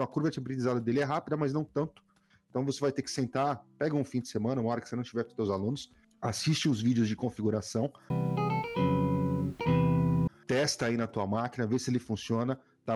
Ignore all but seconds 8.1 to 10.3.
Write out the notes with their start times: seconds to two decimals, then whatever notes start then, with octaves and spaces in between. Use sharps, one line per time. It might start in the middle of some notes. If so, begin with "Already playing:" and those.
Already playing: C3 E3 G3 B3 B4
8.37 G#4
8.50 A4
8.64 A#4
8.76 F2 C#3 F#3 B4
9.61 A#4
9.66 E2 C3 E3 B4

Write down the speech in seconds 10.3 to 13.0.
testa aí na tua máquina, vê se ele funciona, tá?